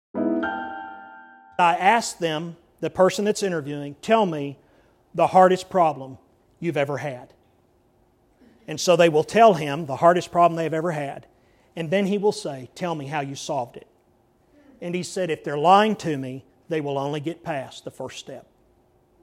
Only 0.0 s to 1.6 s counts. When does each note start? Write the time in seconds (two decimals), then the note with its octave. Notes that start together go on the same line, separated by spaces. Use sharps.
0.14 G#3 B3 D#4 E4
0.43 G5 A5 F6 G6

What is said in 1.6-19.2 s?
I asked them, the person that's interviewing, tell me the hardest problem you've ever had. And so they will tell him the hardest problem they've ever had. And then he will say, Tell me how you solved it. And he said, If they're lying to me, they will only get past the first step.